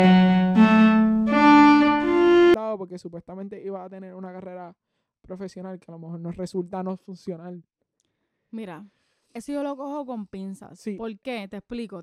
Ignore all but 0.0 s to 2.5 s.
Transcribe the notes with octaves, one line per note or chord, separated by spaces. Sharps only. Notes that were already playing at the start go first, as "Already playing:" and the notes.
Already playing: F#3
A3
D4
F4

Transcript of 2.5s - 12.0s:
lado porque supuestamente ibas a tener una carrera profesional que a lo mejor no resulta no funcional. Mira, eso yo lo cojo con pinzas. Sí. ¿Por qué? Te explico.